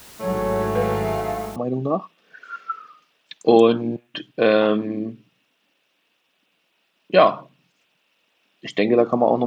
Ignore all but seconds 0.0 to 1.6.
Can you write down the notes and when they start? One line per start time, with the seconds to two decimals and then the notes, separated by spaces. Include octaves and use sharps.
0.20 G#1 G#2 E3 F#3 A3 C#5
0.75 B4 F5